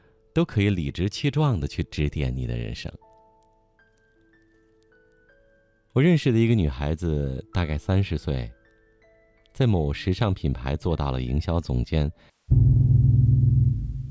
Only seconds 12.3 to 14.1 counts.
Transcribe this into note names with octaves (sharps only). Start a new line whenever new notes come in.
G#1 C#2 A2 C3